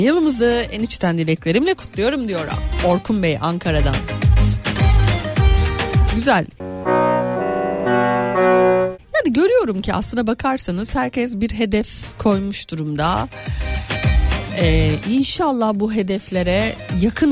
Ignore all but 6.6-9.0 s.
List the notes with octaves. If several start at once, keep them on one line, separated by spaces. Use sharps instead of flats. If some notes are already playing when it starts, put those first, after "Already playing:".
Already playing: F#2
B2 F#3 D#4
F#2 E3 G3 F#4
B2 G3 F#4
B2 F#3 F#4